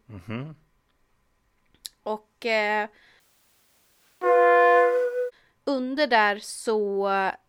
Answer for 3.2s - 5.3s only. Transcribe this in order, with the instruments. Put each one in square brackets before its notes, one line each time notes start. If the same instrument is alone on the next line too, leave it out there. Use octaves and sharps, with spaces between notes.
[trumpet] F4 [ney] B4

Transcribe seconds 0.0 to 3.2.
Mhm. Och eh,